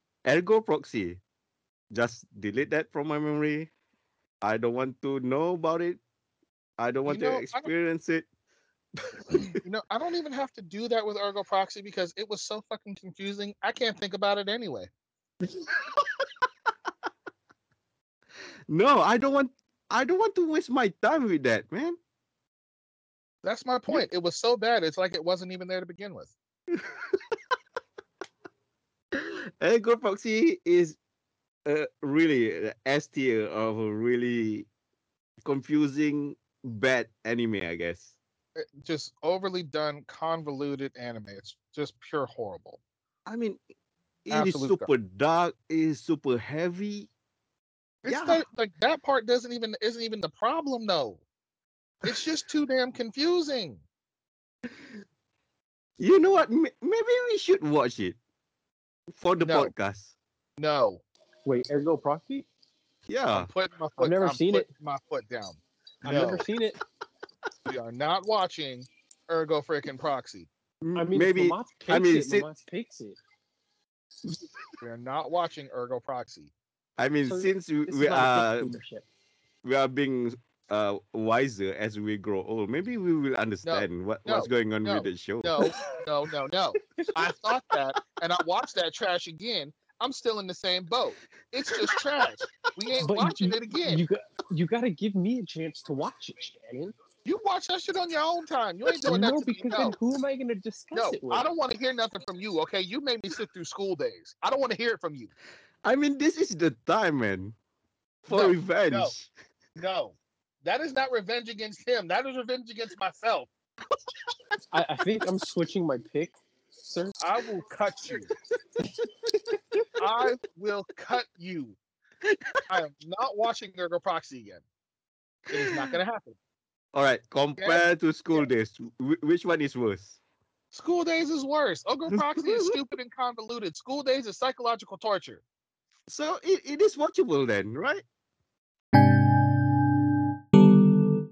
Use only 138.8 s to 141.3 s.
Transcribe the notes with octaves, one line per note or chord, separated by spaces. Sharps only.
G#2 C3 D4 G#5 G6
D3 D#3 G3 B3 A4